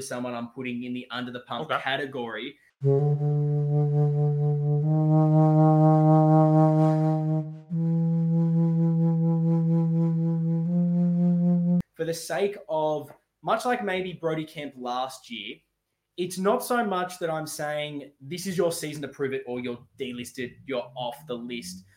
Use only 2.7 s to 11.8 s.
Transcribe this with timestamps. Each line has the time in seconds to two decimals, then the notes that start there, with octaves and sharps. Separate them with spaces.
2.82 C#3
2.99 D3
3.18 D3
4.82 D#3
7.70 F3
7.74 E3
10.66 F3